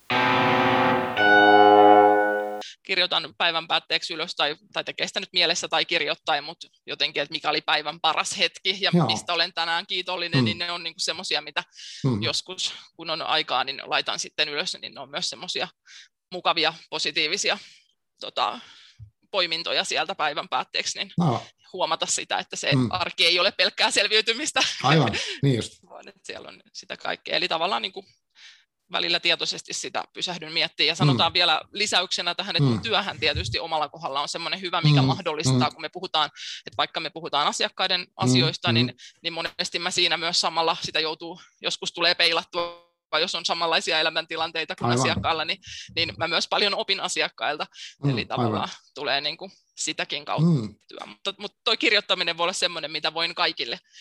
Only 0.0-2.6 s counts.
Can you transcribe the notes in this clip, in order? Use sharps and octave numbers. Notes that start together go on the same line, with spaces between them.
B2 C4
G#2 F#5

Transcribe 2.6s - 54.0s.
kirjoitan päivän päätteeksi ylös tai, tai tekee sitä nyt mielessä tai kirjoittain, mutta jotenkin, että mikä oli päivän paras hetki ja Joo. mistä olen tänään kiitollinen, mm. niin ne on niinku semmoisia, mitä mm. joskus kun on aikaa, niin laitan sitten ylös, niin ne on myös semmoisia mukavia, positiivisia tota, poimintoja sieltä päivän päätteeksi, niin no. huomata sitä, että se mm. arki ei ole pelkkää selviytymistä. Aivan, niin just. vaan että siellä on sitä kaikkea. Eli tavallaan niin kuin välillä tietoisesti sitä pysähdyn miettimään. Ja sanotaan mm. vielä lisäyksenä tähän, että mm. työhän tietysti omalla kohdalla on semmoinen hyvä, mikä mm. mahdollistaa, mm. kun me puhutaan, että vaikka me puhutaan asiakkaiden mm. asioista, niin, niin monesti mä siinä myös samalla sitä joutuu, joskus tulee peilattua jos on samanlaisia elämäntilanteita kuin aivan. asiakkaalla, niin, niin mä myös paljon opin asiakkailta, mm, eli tavallaan aivan. tulee niin kuin sitäkin kautta mm. työ. Mutta, mutta toi kirjoittaminen voi olla semmoinen, mitä voin kaikille,